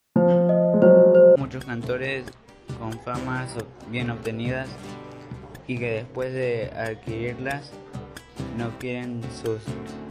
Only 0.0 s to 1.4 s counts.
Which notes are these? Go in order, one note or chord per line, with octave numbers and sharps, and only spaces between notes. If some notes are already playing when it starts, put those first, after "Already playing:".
F3 C5
D#5
G#3
F#3 C5
C5